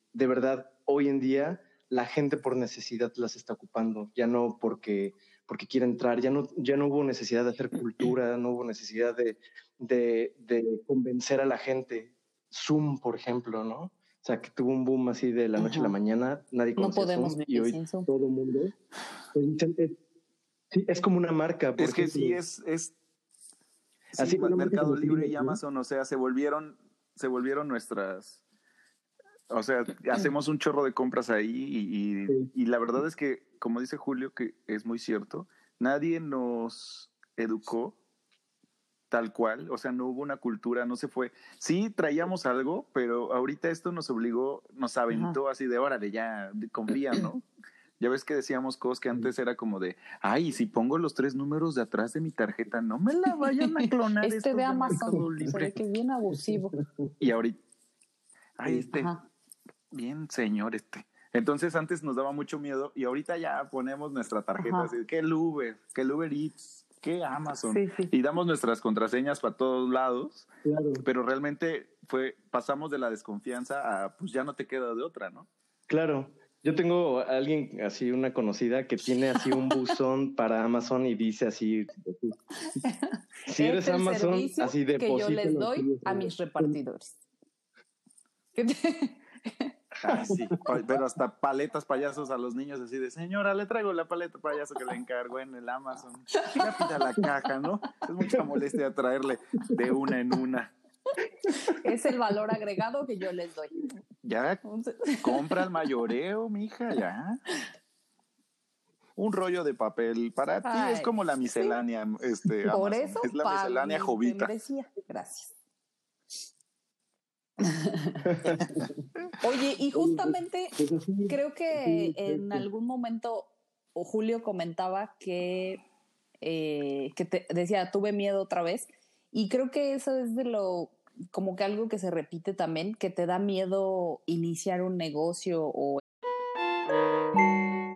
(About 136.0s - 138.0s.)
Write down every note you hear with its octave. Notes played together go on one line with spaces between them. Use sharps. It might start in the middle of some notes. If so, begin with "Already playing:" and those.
B4
F4 A5
D#3 B4 C#5
G3 F#4 A5 C7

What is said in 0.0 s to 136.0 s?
de verdad, hoy en día la gente por necesidad las está ocupando, ya no porque, porque quiere entrar, ya no, ya no hubo necesidad de hacer cultura, no hubo necesidad de, de, de convencer a la gente. Zoom, por ejemplo, ¿no? O sea, que tuvo un boom así de la noche Ajá. a la mañana, nadie conocía no podemos Zoom, y hoy todo el mundo. Pues, es, sí, es como una marca. Por es ejemplo. que sí, es, es Sí, Así Mercado Libre y. Amazon, o sea, se volvieron, se volvieron nuestras. O sea, hacemos un chorro de compras ahí y, y- Sí. y la verdad es que, como dice Julio, que es muy cierto, nadie nos educó tal cual, o sea, no hubo una cultura, no se fue. Sí traíamos algo, pero ahorita esto nos obligó, nos aventó así de órale, ya confía, ¿no? Ya ves que decíamos cosas que antes era como de, ay, si pongo los tres números de atrás de mi tarjeta, no me la vayan a clonar. Este de Amazon Libre". que es bien abusivo. Y ahorita, ay, este, Ajá. bien señor este. Entonces antes nos daba mucho miedo y ahorita ya ponemos nuestra tarjeta Ajá. así, que el Uber, que el Uber Eats, que Amazon. Sí, sí. Y damos nuestras contraseñas para todos lados, Claro. pero realmente fue, pasamos de la desconfianza a pues ya no te queda de otra, ¿no? Claro. Yo tengo a alguien así, una conocida, que tiene así un buzón para Amazon y dice así. Si eres Este Amazon, así que yo les doy a mis repartidores. ¿Qué te- Ah, sí. Pero hasta paletas payasos a los niños así de señora, le traigo la paleta payaso que le encargó en el Amazon. Ya pida la caja, ¿no? Es mucha molestia traerle de una en una. Es el valor agregado que yo les doy. Ya compra el mayoreo, mija, ya. Un rollo de papel. Para ti es como la miscelánea, este, Por Amazon. eso es la miscelánea mi jovita. Gracias. Oye, y justamente Pues creo que en algún momento o Julio comentaba que, eh, que te decía, tuve miedo otra vez. Y creo que eso es de lo, como que algo que se repite también, que te da miedo iniciar un negocio o